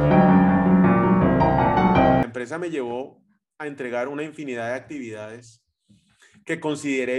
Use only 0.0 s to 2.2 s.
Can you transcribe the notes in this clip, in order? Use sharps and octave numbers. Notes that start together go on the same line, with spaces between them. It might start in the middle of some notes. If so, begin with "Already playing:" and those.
Already playing: D2
F#3 D#5 G5
F#2
F#2
F#3
A#2
F#3
C2
C2 G5 A#5
A#2 F#5 A5
F#3 F#5 A5
C2 D#5 G5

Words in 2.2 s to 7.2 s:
empresa me llevó a entregar una infinidad de actividades que consideré